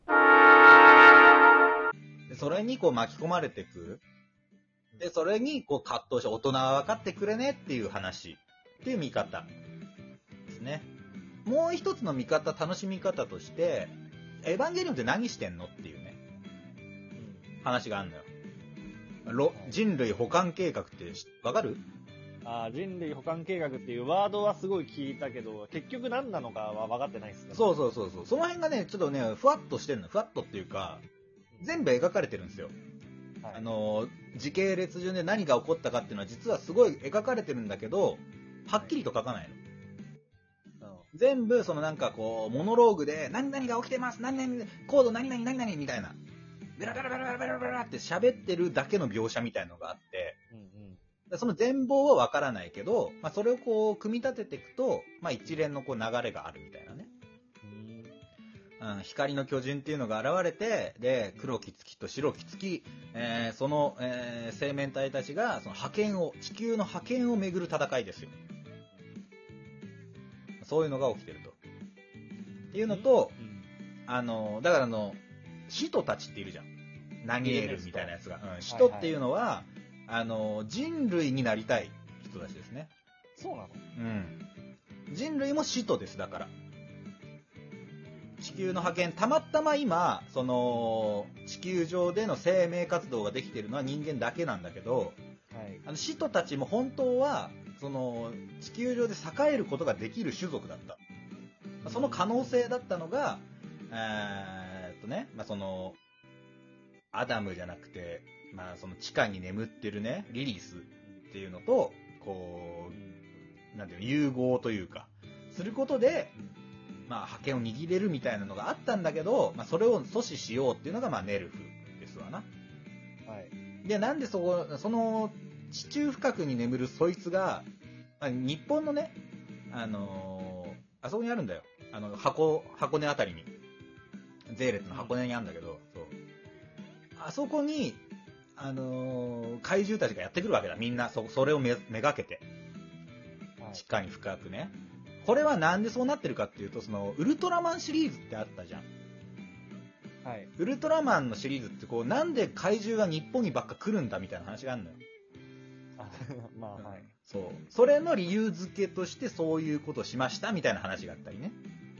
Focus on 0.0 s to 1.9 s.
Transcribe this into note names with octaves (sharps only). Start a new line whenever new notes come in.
C#4 D#4 F4 A4 A#4